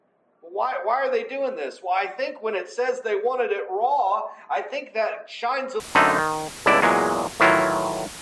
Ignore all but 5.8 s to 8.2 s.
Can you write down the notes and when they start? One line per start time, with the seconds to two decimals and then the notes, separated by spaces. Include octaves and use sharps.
5.95 F#2 D3 A3 C4 D#4
6.18 D#3
6.66 G1 C#2 D3 E4 D5 A5
6.82 E2 A#2 F#3 G#3
7.40 A2 D#3 E3 F#3 E4 F4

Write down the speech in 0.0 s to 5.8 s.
Why, why are they doing this? Well, I think when it says they wanted it raw, I think that shines a